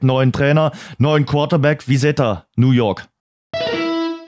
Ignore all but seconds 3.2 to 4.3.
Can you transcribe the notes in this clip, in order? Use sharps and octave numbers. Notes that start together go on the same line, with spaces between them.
E5
B4
A#4
E4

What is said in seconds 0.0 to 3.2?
Neuen Trainer, neuen Quarterback. Wie seht ihr New York?